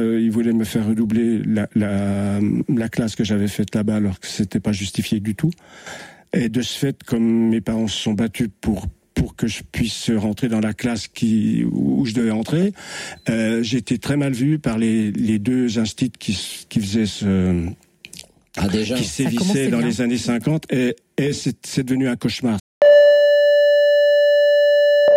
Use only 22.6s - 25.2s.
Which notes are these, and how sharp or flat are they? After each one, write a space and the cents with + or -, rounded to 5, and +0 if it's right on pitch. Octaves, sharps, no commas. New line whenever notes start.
D5 -15